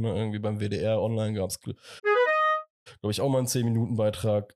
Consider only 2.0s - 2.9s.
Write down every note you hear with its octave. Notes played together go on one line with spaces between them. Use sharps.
G#4
B4
D#5